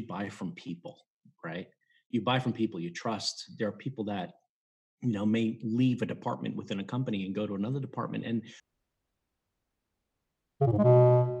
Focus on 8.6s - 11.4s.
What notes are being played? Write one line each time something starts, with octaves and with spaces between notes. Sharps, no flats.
C#3
A#2
G#2
G#3
B2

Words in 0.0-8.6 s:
You buy from people, right? You buy from people you trust. There are people that you know may leave a department within a company and go to another department, and